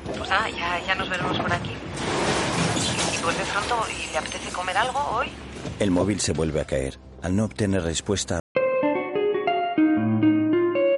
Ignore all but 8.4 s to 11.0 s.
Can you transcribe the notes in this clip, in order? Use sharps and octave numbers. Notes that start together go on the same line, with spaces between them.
C5
D4
F#4
G#4
F#4
F5
D#4
A2
D#4
F4
C#5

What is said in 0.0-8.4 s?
Pues nada, ya, ya nos veremos por aquí. ¿Y vuelve pronto y le apetece comer algo hoy? El móvil se vuelve a caer. Al no obtener respuesta,